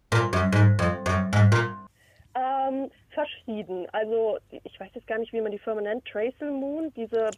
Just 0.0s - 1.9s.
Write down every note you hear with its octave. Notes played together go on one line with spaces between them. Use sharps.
A#2
F#2
G#2
F2
F#2
G#2
A#2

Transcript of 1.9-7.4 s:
ähm, verschieden. Also ich weiß jetzt gar nicht, wie man die Firma nennt. Tracer Moon, diese Moon.